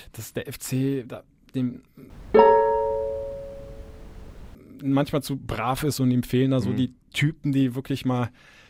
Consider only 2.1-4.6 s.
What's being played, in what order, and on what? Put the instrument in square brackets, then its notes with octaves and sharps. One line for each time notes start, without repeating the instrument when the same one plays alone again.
[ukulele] A4 C#5 A#5